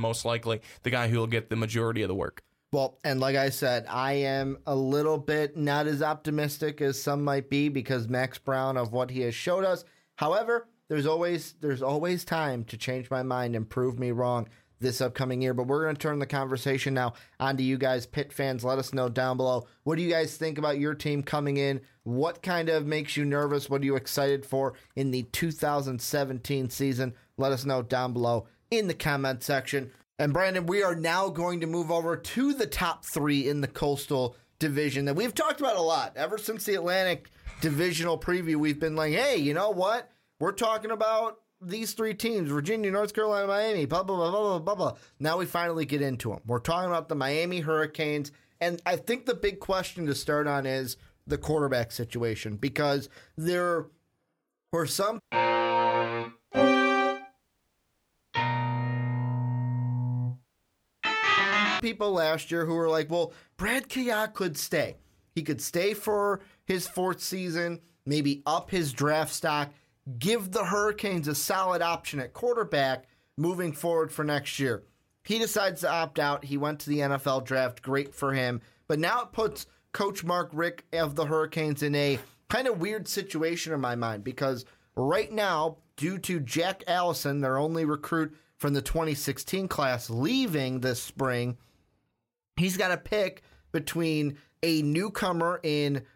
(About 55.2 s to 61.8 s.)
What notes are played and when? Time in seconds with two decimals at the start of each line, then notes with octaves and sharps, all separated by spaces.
55.33 A#2 C5 A#5
56.55 C4 C#4 G4 G5
58.35 B2 A#4
61.05 A4
61.24 G4 G#4
61.38 G3
61.52 G#3 G#4
61.65 E4 F#4